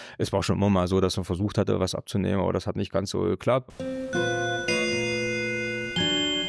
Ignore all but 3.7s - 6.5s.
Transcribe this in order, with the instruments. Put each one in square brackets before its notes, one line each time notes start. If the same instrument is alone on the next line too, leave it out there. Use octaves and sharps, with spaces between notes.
[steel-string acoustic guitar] C4 [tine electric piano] C5
[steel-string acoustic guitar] A#2 F4 B4 [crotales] F#6
[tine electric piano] A3 F4 B4 [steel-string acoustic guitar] C#5 D#5 [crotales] C7 D#7 F7
[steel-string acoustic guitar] A#2
[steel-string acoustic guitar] F#3 D4 [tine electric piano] G#5 G#6 [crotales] G7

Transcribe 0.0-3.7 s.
Es war schon immer mal so, dass man versucht hatte, was abzunehmen, aber das hat nicht ganz so geklappt.